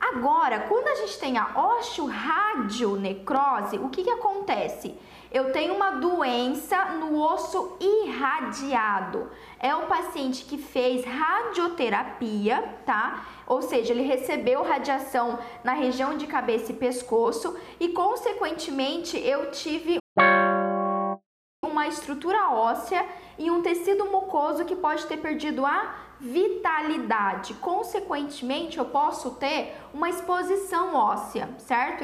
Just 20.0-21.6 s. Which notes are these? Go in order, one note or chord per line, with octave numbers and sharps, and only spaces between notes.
G3 F4 C#5